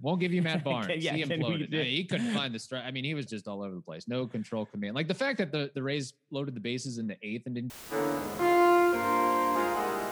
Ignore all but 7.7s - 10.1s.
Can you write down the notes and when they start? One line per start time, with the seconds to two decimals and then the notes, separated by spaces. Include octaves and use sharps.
7.90 D3 E3 A#3 B3 C#4
8.19 D#2 G#2
8.39 F4
8.93 G2 A#3 C5
9.55 G#3 D#4 F4
9.76 A#2 G3 G#3 E4 D#5 F#5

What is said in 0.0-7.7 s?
Won't give you Matt Barnes. yeah, he imploded. he couldn't find the strike. I mean, he was just all over the place. No control command. Like the fact that the the Rays loaded the bases in the eighth and didn't